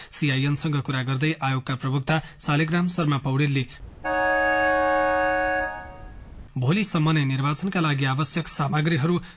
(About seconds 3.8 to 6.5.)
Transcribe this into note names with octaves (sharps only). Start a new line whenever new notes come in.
D#4 C#5 F#5 G#5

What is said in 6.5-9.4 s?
भोलिसम्म नै निर्वाचनका लागि आवश्यक सामग्रीहरू